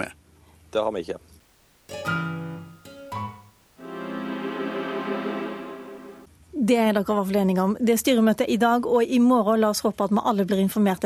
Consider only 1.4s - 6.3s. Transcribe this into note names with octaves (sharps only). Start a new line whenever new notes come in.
C#5 D5 G#5
G2 C#3 E3 D#6 F6
C#4
G#2 B5 C#6
F3 G#3 C4 C#4 E4 G4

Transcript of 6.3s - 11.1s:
Det er dere i hvert fall enige om. Det er styremøtet i dag og i morgen. La oss håpe at vi alle blir informert